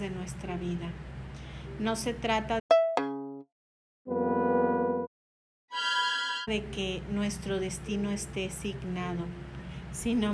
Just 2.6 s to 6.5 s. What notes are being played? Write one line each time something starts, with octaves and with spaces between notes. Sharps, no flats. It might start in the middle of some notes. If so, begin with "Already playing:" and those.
E5
C#3
F2 G3 A#3 B3 B4
B5 F6 G6 G#6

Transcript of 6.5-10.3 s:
de que nuestro destino esté asignado, sino